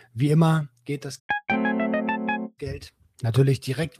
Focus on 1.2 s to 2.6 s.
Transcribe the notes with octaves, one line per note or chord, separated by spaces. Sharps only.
G#5
F#3 A3 C4 G5
G#5
E5
D#5
A5
G#5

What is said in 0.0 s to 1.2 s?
Wie immer geht das